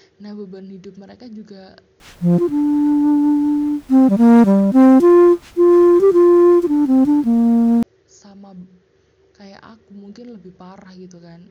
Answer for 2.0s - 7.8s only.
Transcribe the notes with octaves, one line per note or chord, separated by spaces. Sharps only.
F3
F4
D4
C4
G3
A#3
G3
C4
F4
F4
G4
F4
F4
D4
C4
D4
A#3